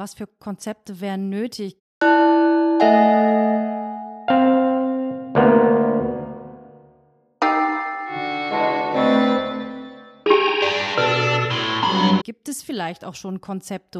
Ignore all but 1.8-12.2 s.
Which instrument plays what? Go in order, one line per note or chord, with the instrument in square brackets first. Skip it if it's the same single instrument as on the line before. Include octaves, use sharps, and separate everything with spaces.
[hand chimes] E4 D5 A5 F#6
A3 A4 D#5 E5 F#5 G#5
[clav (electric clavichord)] C4 F5
D2 A#3 B3
[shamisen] D#4 G4 [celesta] E6 A6 C7
[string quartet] D3 F#4
[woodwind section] E2 G#3 [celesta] D#5 A5
[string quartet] D2 B4 A6 [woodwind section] C4 [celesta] D5 D#5 C#6
[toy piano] G4 G#4 [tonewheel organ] G5 G#5 A#5
[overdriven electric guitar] G3 D4
[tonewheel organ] B2 A4 [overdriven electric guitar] D4 [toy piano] B4
[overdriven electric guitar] A2 [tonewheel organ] C6
[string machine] G2 F#3 [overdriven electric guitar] C4 B5 [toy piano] A#5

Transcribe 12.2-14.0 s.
Gibt es vielleicht auch schon Konzepte?